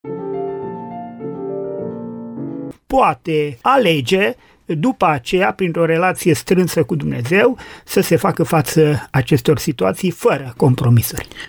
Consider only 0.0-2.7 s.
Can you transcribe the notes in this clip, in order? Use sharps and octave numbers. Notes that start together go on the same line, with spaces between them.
C#3 F3 A4
G4
F5
A5
A#2 F3 A5
F5
C#3 F3 A4
G4
D5
A#4
A#2 F3 A4
C#3 E3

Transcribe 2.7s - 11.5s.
poate alege după aceea, printr-o relație strânsă cu Dumnezeu, să se facă față acestor situații fără compromisuri.